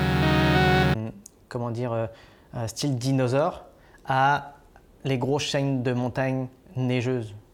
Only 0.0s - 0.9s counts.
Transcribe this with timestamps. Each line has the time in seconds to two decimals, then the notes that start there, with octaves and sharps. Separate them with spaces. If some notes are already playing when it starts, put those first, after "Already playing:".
Already playing: D#2 C#3 F#3
0.22 D#4
0.55 F#4